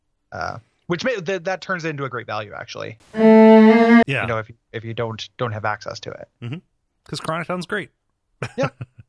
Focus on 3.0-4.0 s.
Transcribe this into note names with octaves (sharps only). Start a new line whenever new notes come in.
A3
A#3